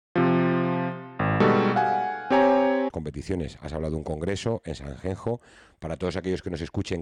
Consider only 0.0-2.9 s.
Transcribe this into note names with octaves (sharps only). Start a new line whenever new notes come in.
C3 F3
G#1
B2 G3 G#3 D#4 F#4 A4
F5 F#5 G#5
C4 G4 C#5 G#5 A#5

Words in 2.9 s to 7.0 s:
competiciones. Has hablado de un congreso en San Genjo, para todos aquellos que nos escuchen,